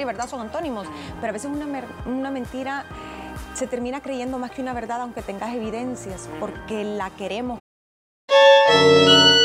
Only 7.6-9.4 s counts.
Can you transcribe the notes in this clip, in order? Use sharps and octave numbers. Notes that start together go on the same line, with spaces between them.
C#5 A5
F#2 D3 A#4 E5
F#6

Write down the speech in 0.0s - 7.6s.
y verdad son antónimos, pero a veces una, una mentira se termina creyendo más que una verdad aunque tengas evidencias, porque la queremos